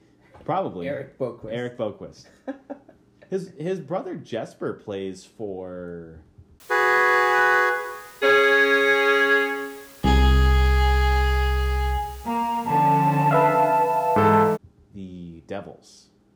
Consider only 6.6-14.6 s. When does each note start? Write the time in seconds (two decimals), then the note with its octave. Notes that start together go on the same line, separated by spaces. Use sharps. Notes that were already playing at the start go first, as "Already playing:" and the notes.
6.70 F#4 G#4 B4
8.22 C#4 G#4
10.04 C2 G#4
12.26 A#3 A#5
12.66 D3 F3 C#4 A5
13.31 B4 E5 F5
14.16 G#2 E3 G#3 A4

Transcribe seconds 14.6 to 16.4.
the Devils.